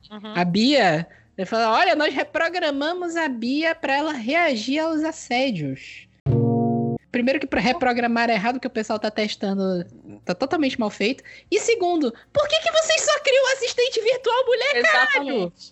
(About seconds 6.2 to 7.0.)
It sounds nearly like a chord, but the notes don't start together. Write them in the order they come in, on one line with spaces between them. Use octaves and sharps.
C#3 A#2 A#3